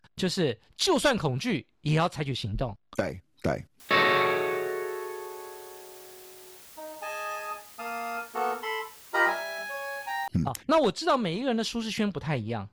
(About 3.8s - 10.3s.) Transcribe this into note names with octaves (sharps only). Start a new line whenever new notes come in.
F#4 G#4 A4 C#5 D#5 E5
D#4
G#4 D#5 G#5 A5
A#3 F5 A5 D#6
A#3 B3 F#4 A4
A4 B5 C6
F4 G4 A#4 D#5 A#5 B5
G3 E5 G#5
C#5
G5 A#5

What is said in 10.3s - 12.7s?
好，那我知道每一个人的舒适圈不太一样。